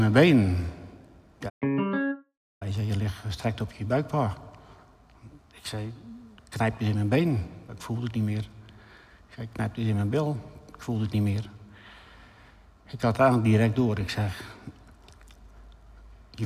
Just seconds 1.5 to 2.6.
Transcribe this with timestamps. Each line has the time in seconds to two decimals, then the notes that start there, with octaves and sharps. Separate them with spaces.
1.63 C#3
1.78 G3
1.93 C#4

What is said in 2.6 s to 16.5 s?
hij zei, je ligt gestrekt op je buikpaar. Ik zei, knijp je in mijn been. Ik voelde het niet meer. Ik zei, knijp je in mijn bil. Ik voelde het niet meer. Ik had eigenlijk direct door. Ik zeg, die